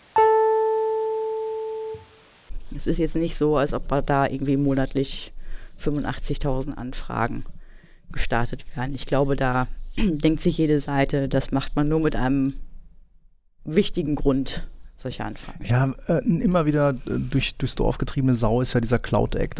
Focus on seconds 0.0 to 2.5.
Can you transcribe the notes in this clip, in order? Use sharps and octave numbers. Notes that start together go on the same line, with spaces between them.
A4 A5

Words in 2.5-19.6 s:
Es ist jetzt nicht so, als ob da irgendwie monatlich 85.000 Anfragen gestartet werden. Ich glaube, da denkt sich jede Seite, das macht man nur mit einem wichtigen Grund solche Anfragen. Ja, äh, immer wieder äh, durch, durchs Dorf getriebene Sau ist ja dieser Cloud Act,